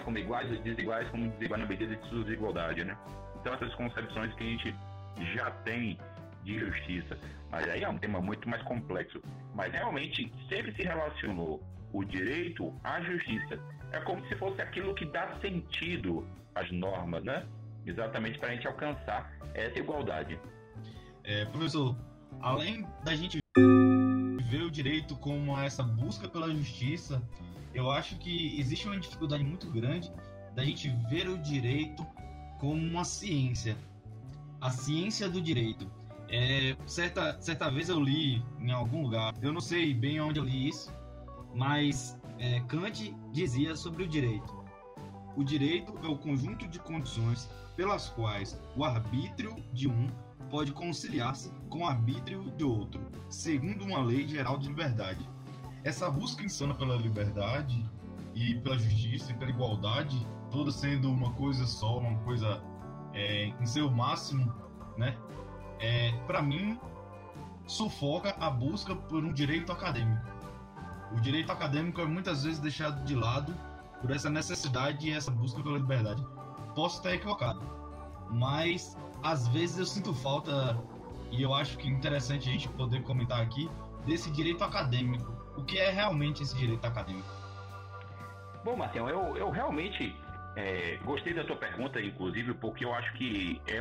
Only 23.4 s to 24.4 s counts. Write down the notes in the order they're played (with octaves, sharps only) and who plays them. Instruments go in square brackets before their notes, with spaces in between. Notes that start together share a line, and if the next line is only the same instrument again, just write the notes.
[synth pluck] G#2 C4 F#4 D6 D#6 A6